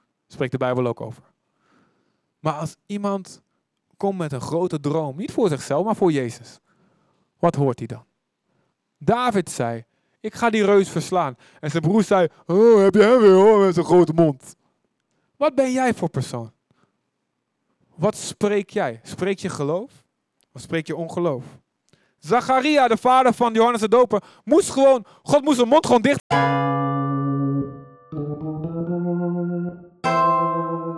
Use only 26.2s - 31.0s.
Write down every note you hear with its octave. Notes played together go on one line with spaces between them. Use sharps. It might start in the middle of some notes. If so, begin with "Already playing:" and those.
C#3 B4 D5 F5 G#5
D#3
D3
D#3
E3
F3
E3 C5 E5 G5